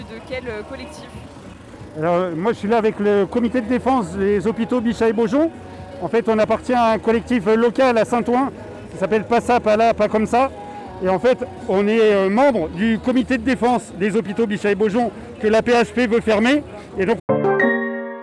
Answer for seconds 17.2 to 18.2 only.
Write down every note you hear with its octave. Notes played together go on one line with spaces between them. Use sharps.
D3 A3 C5
G4
A#3 C#5 A#6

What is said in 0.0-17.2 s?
de quel euh, collectif? Alors, moi, je suis là avec le comité de défense des hôpitaux Bichat et Beaujon. En fait, on appartient à un collectif local à Saint-Ouen qui s'appelle Pas ça, pas là, pas comme ça. Et en fait, on est euh, membre du comité de défense des hôpitaux Bichat et Beaujon que la PHP veut fermer. Et donc,